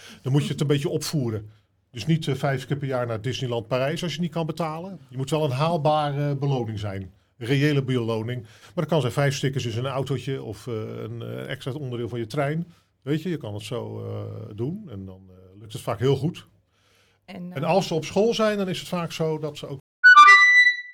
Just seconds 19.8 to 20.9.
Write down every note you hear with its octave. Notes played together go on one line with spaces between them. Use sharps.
F#6
D6
B6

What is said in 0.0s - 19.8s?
Dan moet je het een beetje opvoeren. Dus niet uh, vijf keer per jaar naar Disneyland Parijs als je niet kan betalen. Je moet wel een haalbare beloning zijn. Reële beloning. Maar dat kan zijn vijf stickers in een autootje of uh, een uh, extra onderdeel van je trein. Weet je, je kan het zo doen en dan lukt het vaak heel goed. En, en, als ze op school zijn, dan is het vaak zo dat ze ook